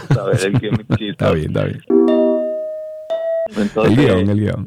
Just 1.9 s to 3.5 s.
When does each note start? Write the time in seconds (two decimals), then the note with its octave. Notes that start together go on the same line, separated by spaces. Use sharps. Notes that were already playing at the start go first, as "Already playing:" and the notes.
Already playing: B3 E4 G4
2.08 D#5
3.10 E5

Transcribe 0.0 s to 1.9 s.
sabes el guion Está bien, está bien.